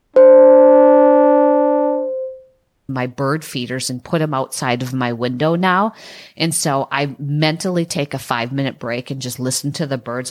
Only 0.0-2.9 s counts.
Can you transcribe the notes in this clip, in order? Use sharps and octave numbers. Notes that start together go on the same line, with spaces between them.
D4 C5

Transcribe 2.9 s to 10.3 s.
my bird feeders and put them outside of my window now. And so I mentally take a five minute break and just listen to the birds